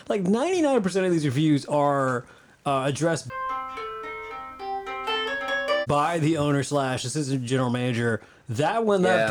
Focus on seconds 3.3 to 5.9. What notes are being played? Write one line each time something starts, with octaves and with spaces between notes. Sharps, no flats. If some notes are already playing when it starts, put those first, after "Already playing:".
Already playing: C5
C4
A3
D#4
C4
G4
C4
A4
D#4
C#5
C4
C#5
E4 D5